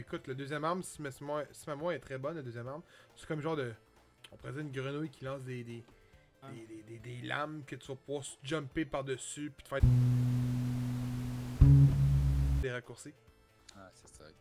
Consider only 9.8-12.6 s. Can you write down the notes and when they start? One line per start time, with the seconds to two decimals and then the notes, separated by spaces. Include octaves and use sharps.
9.83 B2
11.61 D2 C#3
11.89 C2 C#3